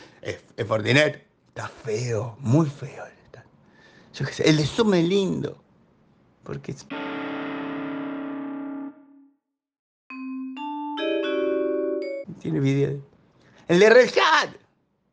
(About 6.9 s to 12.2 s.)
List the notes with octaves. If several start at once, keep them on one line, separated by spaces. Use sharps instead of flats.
C#4 D#4 A4
C4
D4 A5
E4 G4 G#4 D5 D#5
C#4 E4 F#4 G4 D5
C#5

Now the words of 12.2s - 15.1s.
tiene video. El de Red